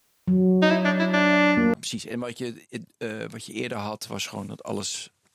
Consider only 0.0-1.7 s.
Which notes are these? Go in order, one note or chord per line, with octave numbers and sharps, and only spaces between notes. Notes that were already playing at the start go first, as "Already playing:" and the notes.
F#3
D#4
E4
D4
E4
D4
A#3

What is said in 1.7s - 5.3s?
precies. En wat je, eh, wat je eerder had, was gewoon dat alles